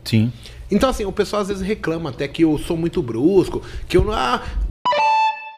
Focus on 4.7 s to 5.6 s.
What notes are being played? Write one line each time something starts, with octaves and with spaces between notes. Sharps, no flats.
B5
D5
A5